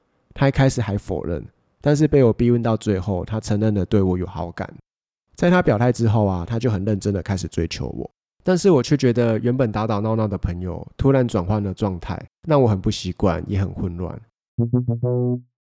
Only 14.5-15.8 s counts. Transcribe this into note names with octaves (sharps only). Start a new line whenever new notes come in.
A#2
B2
A#2
B2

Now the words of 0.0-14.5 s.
他一开始还否认，但是被我逼问到最后，他承认了对我有好感。在他表态之后啊，他就很认真的开始追求我。但是我却觉得，原本打打闹闹的朋友突然转换了状态，让我很不习惯，也很混乱。